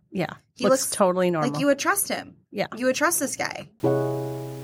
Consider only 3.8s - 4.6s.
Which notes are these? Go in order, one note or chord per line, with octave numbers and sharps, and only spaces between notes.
C3 E4 G#4 C#5 D#5 F#5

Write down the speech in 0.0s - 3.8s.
Yeah. He looks, looks totally normal. Like you would trust him. yeah. You would trust this guy.